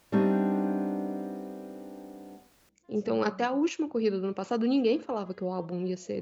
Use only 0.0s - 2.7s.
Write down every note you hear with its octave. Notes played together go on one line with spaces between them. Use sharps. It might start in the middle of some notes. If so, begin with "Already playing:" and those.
G3 A3 B3 C4 D4 D#4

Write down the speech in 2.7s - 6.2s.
Então, até a última corrida do ano passado, ninguém falava que o álbum ia ser